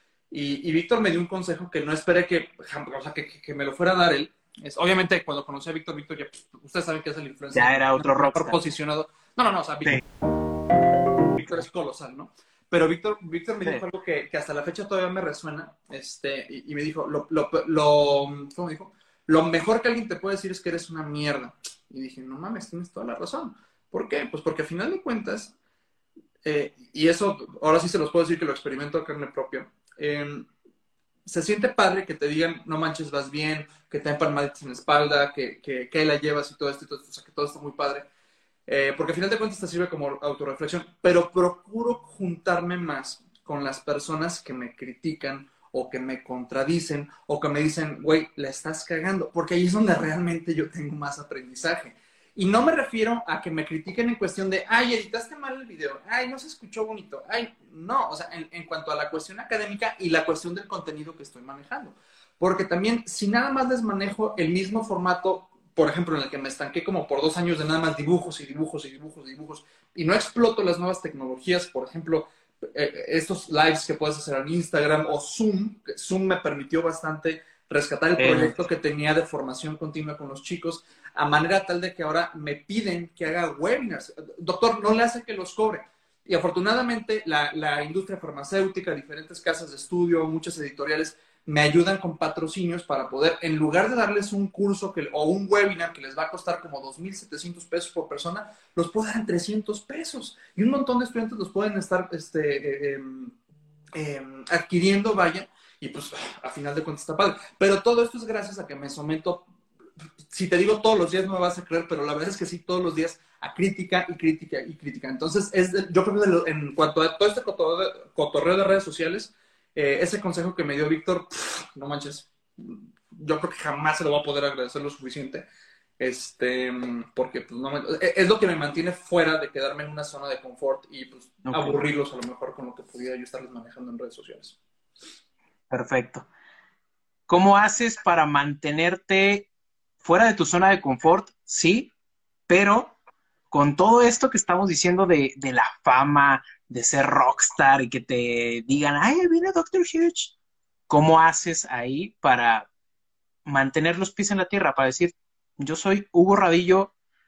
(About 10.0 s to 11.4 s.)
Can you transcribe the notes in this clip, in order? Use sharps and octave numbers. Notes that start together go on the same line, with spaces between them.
D#2 D#3 A#3 D#4
C3 F3 C4 D#4 F5
F5
C#5
G4
C3 D#3 G3 F4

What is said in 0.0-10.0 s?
Y, y Víctor me dio un consejo que no esperé que, o sea, que, que- que me lo fuera a dar él. Es, obviamente, cuando conocí a Víctor, Víctor ya, pues, ustedes saben que es el influencer. Ya era otro mejor rockstar. posicionado. No, no, no, o sea, Víctor, Sí.